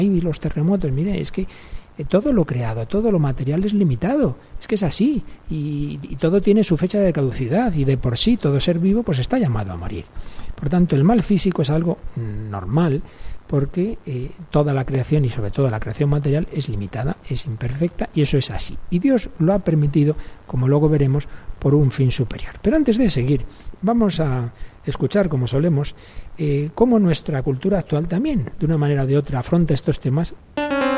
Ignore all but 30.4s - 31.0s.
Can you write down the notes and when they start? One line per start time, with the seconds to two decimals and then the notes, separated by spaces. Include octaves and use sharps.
30.57 D4
30.71 C#4
30.81 C4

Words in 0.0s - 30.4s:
Ay, los terremotos, mire, es que todo lo creado, todo lo material es limitado. Es que es así. Y, y, todo tiene su fecha de caducidad. Y de por sí todo ser vivo pues está llamado a morir. Por tanto, el mal físico es algo normal porque eh, toda la creación y sobre todo la creación material es limitada, es imperfecta y eso es así. Y Dios lo ha permitido, como luego veremos, por un fin superior. Pero antes de seguir, vamos a escuchar, como solemos, eh, cómo nuestra cultura actual también, de una manera o de otra, afronta estos temas